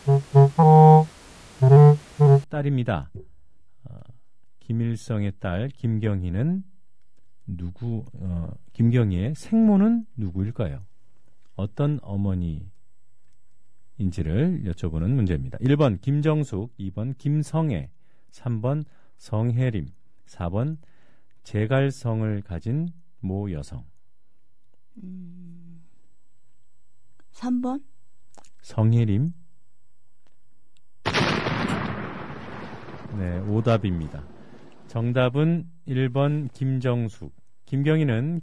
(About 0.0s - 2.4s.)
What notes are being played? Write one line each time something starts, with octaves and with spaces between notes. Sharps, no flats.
C#3
C#3
E3
D#3
C3
C#3
D3
D3
C#3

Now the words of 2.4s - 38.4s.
딸입니다. 아, 김일성의 딸 김경희는 누구, 어, 김경희의 생모는 누구일까요? 어떤 어머니인지를 여쭤보는 문제입니다. 1번 김정숙, 2번 김성애, 3번 성혜림, 4번 제갈성을 가진 모 여성. 3번? 성혜림. 네, 오답입니다. 정답은 1번 김정숙. 김경희는